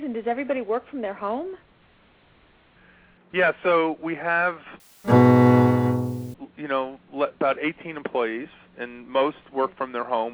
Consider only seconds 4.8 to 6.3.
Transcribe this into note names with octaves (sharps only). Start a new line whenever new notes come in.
G#2 B2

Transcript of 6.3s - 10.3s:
you know, about 18 employees, and most work from their home.